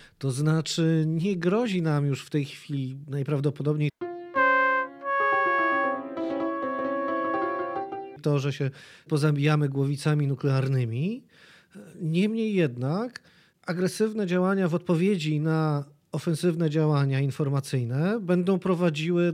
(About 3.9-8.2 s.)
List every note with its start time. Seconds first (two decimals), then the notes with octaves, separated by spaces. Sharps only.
4.01 F4
4.36 C#4 C5
5.04 C#5
5.20 G#4
5.32 G4
5.46 F4
5.58 E4
5.72 C#4
5.84 C4
5.95 C#4
6.17 E4
6.30 C#4
6.40 E4 C#5
6.62 C4
6.79 C4
6.84 C#4
7.08 E4
7.24 E4
7.34 G4
7.42 F4
7.59 F4
7.76 G4
7.92 G4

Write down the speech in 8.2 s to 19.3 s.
to, że się pozabijamy głowicami nuklearnymi. Niemniej jednak agresywne działania w odpowiedzi na ofensywne działania informacyjne będą prowadziły